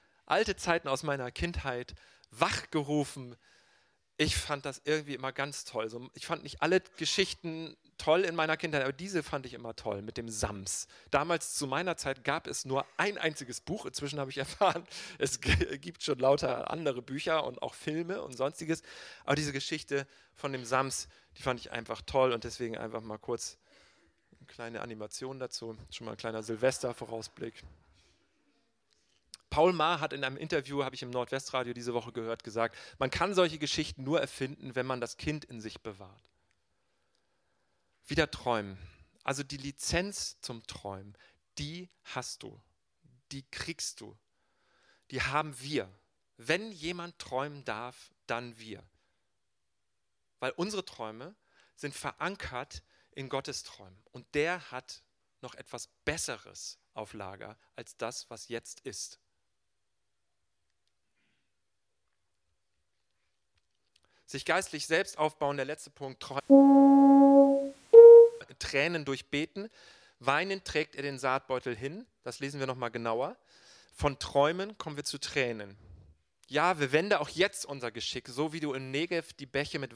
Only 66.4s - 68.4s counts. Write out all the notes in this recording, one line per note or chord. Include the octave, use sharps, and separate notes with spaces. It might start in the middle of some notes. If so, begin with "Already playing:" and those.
C#4
A#4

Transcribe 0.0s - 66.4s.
alte Zeiten aus meiner Kindheit wachgerufen. Ich fand das irgendwie immer ganz toll. ich fand nicht alle Geschichten toll in meiner Kindheit, aber diese fand ich immer toll mit dem Sams. Damals zu meiner Zeit gab es nur ein einziges Buch. Inzwischen habe ich erfahren, es gibt schon lauter andere Bücher und auch Filme und sonstiges. Aber diese Geschichte von dem Sams, die fand ich einfach toll und deswegen einfach mal kurz eine kleine Animation dazu. Schon mal ein kleiner Silvester-Vorausblick. Paul Maar hat in einem Interview, habe ich im Nordwestradio diese Woche gehört, gesagt, man kann solche Geschichten nur erfinden, wenn man das Kind in sich bewahrt. Wieder träumen. Also die Lizenz zum Träumen, die hast du, die kriegst du, die haben wir. Wenn jemand träumen darf, dann wir. Weil unsere Träume sind verankert in Gottes Träumen. Und der hat noch etwas Besseres auf Lager als das, was jetzt ist. Sich geistlich selbst aufbauen, der letzte Punkt,